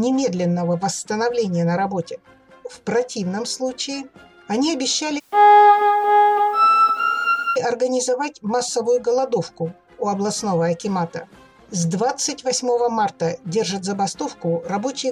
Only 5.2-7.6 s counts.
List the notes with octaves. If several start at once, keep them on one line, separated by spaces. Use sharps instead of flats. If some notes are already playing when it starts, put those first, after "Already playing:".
G#4
G#4
E6
F6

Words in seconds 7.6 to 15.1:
организовать массовую голодовку у областного акимата. С 28 марта держат забастовку рабочие